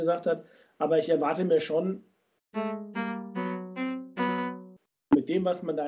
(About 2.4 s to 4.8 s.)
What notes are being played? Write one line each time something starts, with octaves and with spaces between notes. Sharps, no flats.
G#3 A3
G3 A#3
F#3 B3
C4
F#3 B3